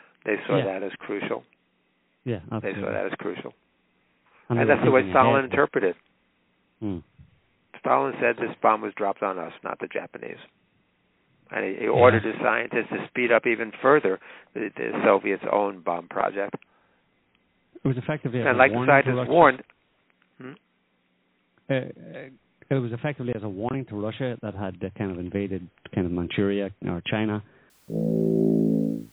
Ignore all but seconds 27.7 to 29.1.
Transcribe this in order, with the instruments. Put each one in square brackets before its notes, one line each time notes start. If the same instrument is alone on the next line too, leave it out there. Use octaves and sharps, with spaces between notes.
[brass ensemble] A1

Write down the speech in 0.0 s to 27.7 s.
they saw Yeah. that as crucial. Yeah, They absolutely. saw that as crucial, And, and, that's the way thinking Stalin ahead. interpreted. Hmm. Stalin said this bomb was dropped on us, not the Japanese. And he, he ordered his scientists to speed up even further the, the Soviets' own bomb project. It was effectively and a like the warning to scientists Russia. warned, uh, uh, it was effectively as a warning to Russia that had uh, kind of invaded kind of Manchuria or China,